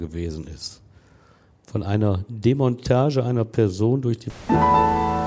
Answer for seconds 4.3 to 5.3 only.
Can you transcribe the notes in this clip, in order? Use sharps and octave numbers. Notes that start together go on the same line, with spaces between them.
E2 E3 A3 A5
B5
A4 A5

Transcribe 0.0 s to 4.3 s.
gewesen ist. Von einer Demontage einer Person durch die